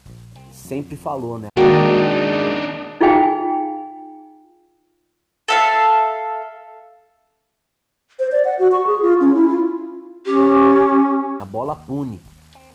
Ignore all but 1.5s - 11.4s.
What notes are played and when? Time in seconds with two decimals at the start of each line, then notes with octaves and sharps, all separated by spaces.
1.57 D#3 G#3 A#3 D4 D#4 F#4
3.01 D#4 F4 G#4 F5 G5 G#5
5.48 A4 E5 F5
8.19 C5
8.32 D5
8.45 F#5
8.59 F#4
8.72 C#6
8.87 G#4
9.02 F4
9.21 C#4
9.35 E4
9.48 F4
10.26 C#4 G4